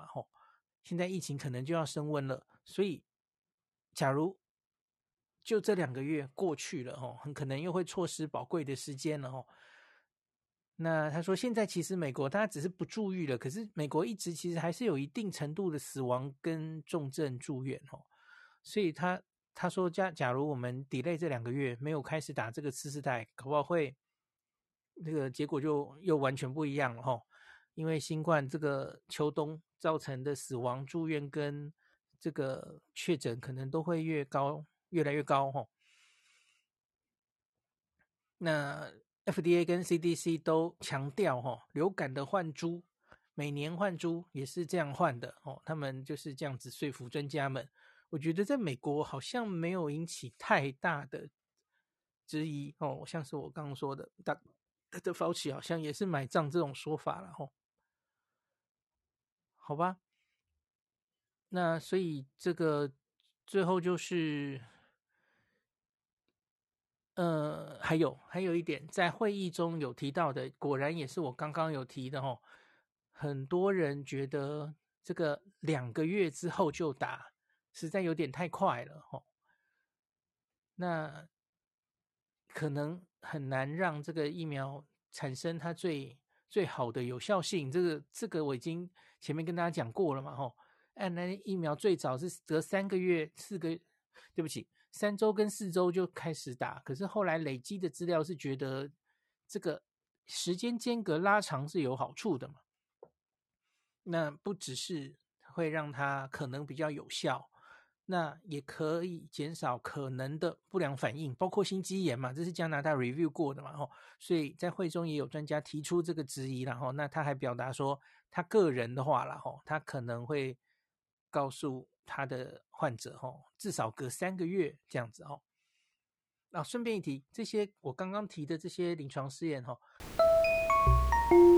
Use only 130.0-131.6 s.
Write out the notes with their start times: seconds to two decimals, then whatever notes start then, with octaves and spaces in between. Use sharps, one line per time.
130.19 E5
130.44 D#7
130.70 C#6
130.87 B1
131.12 A#5
131.31 F4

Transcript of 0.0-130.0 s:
吼，现在疫情可能就要升温了，所以假如就这两个月过去了，吼，很可能又会错失宝贵的时间了，吼。那他说，现在其实美国大家只是不注意了，可是美国一直其实还是有一定程度的死亡跟重症住院，吼。所以他 他说，假假如我们 delay 这两个月没有开始打这个次世代，可不好会。这个结果就又完全不一样了哈，因为新冠这个秋冬造成的死亡、住院跟这个确诊可能都会越高，越来越高哈。那 FDA 跟 CDC 都强调哈，流感的换株 每年换株也是这样换的哦，他们就是这样子说服专家们。我觉得在美国好像没有引起太大的质疑哦，像是我刚刚说的大。他的 Fauci 好像也是买账这种说法了哦，好吧？那所以这个最后就是，呃，还有还有一点，在会议中有提到的，果然也是我刚刚有提的哦，很多人觉得这个两个月之后就打，实在有点太快了吼。那可能。很难让这个疫苗产生它最最好的有效性。这个这个我已经前面跟大家讲过了嘛，吼。按那疫苗最早是隔三个月、四个，对不起，三周跟四周就开始打。可是后来累积的资料是觉得这个时间间隔拉长是有好处的嘛。那不只是会让它可能比较有效，那也可以减少可能的不良反应，包括心肌炎嘛，这是加拿大 review 过的嘛，吼，所以在会中也有专家提出这个质疑，然后那他还表达说，他个人的话啦，吼，他可能会告诉他的患者，吼，至少隔三个月这样子，吼。那顺便一提，这些我刚刚提的这些临床试验，吼，